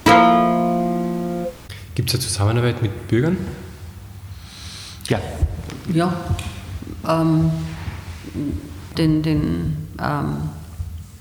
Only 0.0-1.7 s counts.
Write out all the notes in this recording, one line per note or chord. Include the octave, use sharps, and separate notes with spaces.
F3 A#3 E4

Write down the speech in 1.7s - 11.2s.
Gibt es eine Zusammenarbeit mit Bürgern? Ja. Ja. Ähm, den, den ähm,